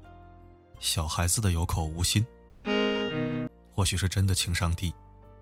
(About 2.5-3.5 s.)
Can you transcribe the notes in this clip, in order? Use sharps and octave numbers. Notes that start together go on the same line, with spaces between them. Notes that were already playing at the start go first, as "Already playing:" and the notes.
G#3 C4 A#4
B2 D#3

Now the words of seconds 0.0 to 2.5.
小孩子的有口无心，